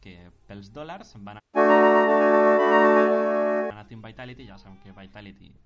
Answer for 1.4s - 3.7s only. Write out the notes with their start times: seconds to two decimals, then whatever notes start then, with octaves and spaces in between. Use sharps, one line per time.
1.55 A3 D4 F#4 G#5
1.69 A#5
1.82 A#5
1.94 A#5
2.07 A3 D4 F#4 A5
2.20 G#5
2.33 A5
2.46 A5
2.57 A3 D4 F#4 B5
2.71 A#5
2.84 A5
2.96 G#5
3.09 A3 D4 F#4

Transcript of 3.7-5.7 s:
anar a Team Vitality ja sabem que Vitality